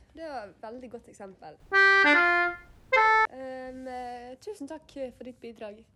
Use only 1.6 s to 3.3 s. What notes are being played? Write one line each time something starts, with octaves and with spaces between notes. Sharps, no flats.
G4
D4
F4
C5
A4